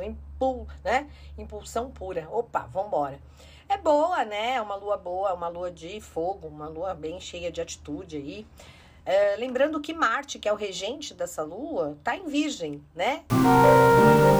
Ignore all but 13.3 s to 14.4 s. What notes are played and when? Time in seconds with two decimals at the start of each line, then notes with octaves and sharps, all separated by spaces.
13.31 C3 F#3 E4 D6
13.45 A#4 F#5 A5
13.64 B4 C5 D5
13.97 D2 G3 D4
14.23 C5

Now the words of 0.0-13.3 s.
impul, né? Impulsão pura. Opa, vambora. É boa, né? É uma lua boa, uma lua de fogo, uma lua bem cheia de atitude aí. É, lembrando que Marte, que é o regente dessa lua, tá em Virgem, né?